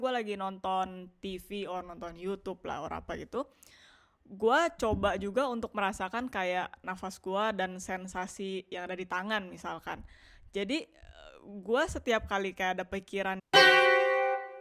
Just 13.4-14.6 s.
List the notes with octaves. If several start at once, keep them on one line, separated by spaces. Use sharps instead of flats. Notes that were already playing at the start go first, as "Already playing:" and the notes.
F#4 G4 C5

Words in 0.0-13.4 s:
gue lagi nonton TV or nonton YouTube lah or apa gitu, gue coba juga untuk merasakan kayak nafas gue dan sensasi yang ada di tangan misalkan. Jadi gue setiap kali kayak ada pikiran